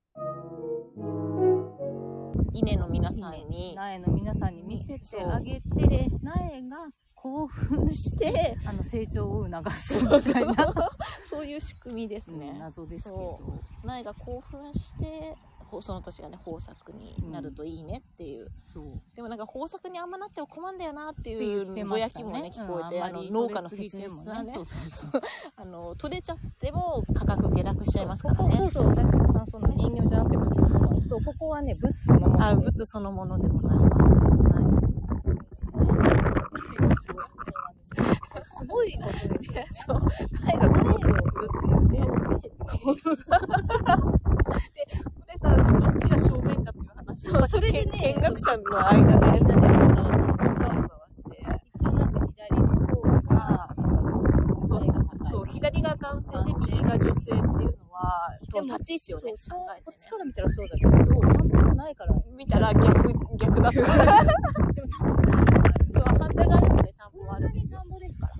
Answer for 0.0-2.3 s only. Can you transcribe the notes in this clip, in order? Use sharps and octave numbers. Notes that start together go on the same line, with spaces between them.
C#2 C#3 E3 B3 E4 D#5
A#4
G#2 E3 G#3 G#4
F#4
F#1 F#2 C#3 C#5